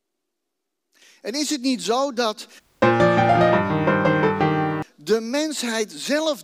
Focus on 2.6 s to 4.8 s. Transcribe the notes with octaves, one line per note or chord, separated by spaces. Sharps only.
A#2 C5
F3 D5
A#2 G5
F5
F3
D#5
G2
D#3
G2 C5
D#3 C5
G2 A4
D#3 G4